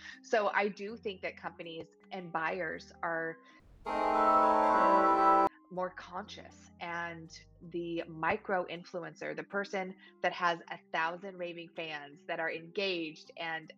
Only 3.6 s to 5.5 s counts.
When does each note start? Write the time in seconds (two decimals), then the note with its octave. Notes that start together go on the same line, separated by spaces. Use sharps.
3.86 A3 C4 D#4 G#4 A#4
4.14 A4 B4
4.43 B4 C#5
4.63 C5
4.73 G3 C4 E4 B4 C#5
4.95 A4 B4
5.17 G4 A4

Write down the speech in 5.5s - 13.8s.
more conscious and the micro influencer the person that has a thousand raving fans that are engaged and